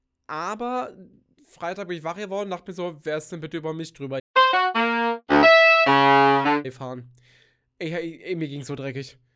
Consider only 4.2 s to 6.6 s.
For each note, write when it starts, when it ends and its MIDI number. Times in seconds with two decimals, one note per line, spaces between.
4.36 4.51 72
4.53 4.68 66
4.75 5.10 58
5.30 5.42 38
5.43 5.82 76
5.87 6.39 49
6.45 6.56 50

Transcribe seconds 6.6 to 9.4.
gefahren? Ey, ey, ey mir ging's so dreckig.